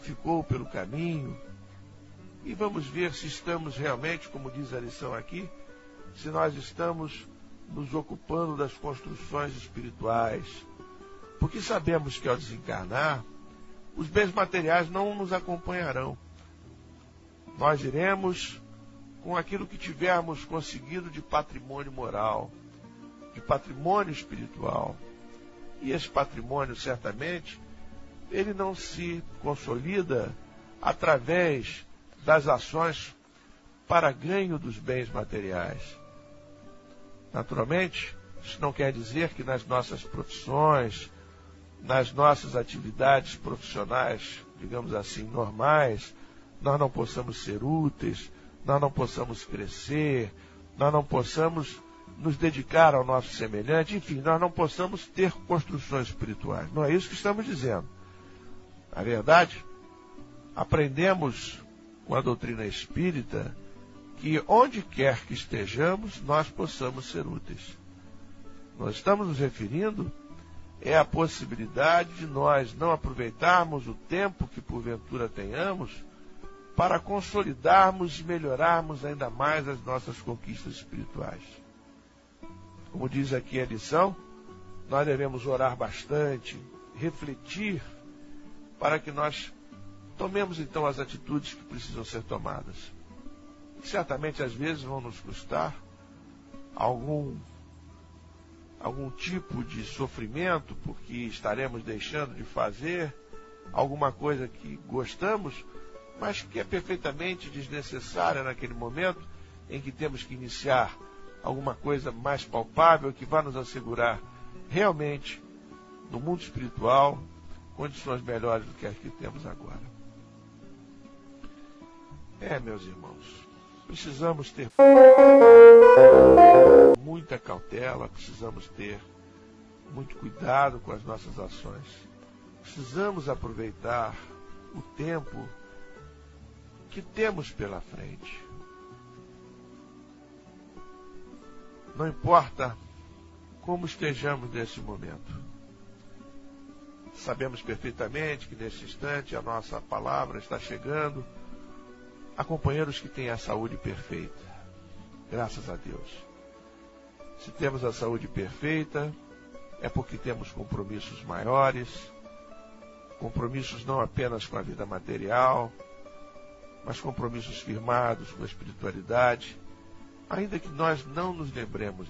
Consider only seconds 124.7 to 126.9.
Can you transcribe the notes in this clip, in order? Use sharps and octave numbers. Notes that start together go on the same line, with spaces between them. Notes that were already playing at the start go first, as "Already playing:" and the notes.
C#4
C4
C#4
A#3
B4
C3
C2
F4
C3
C#2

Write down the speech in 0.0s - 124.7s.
ficou pelo caminho, e vamos ver se estamos realmente, como diz a lição aqui, se nós estamos nos ocupando das construções espirituais. Porque sabemos que ao desencarnar, os bens materiais não nos acompanharão. Nós iremos com aquilo que tivermos conseguido de patrimônio moral, de patrimônio espiritual. E esse patrimônio, certamente, ele não se consolida através das ações para ganho dos bens materiais. Naturalmente, isso não quer dizer que nas nossas profissões, nas nossas atividades profissionais, digamos assim, normais, nós não possamos ser úteis, nós não possamos crescer, nós não possamos nos dedicar ao nosso semelhante, enfim, nós não possamos ter construções espirituais. Não é isso que estamos dizendo. Na verdade, aprendemos com a doutrina espírita que onde quer que estejamos, nós possamos ser úteis. Nós estamos nos referindo é a possibilidade de nós não aproveitarmos o tempo que porventura tenhamos para consolidarmos e melhorarmos ainda mais as nossas conquistas espirituais. Como diz aqui a lição, nós devemos orar bastante, refletir, para que nós Tomemos então as atitudes que precisam ser tomadas. certamente às vezes vão nos custar algum algum tipo de sofrimento porque estaremos deixando de fazer alguma coisa que gostamos, mas que é perfeitamente desnecessária naquele momento em que temos que iniciar alguma coisa mais palpável que vá nos assegurar realmente no mundo espiritual condições melhores do que as que temos agora. É, meus irmãos, precisamos ter